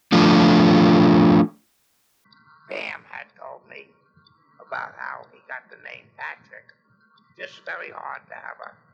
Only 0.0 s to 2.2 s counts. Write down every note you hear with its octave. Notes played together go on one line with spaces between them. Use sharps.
F3 A3 D4 F4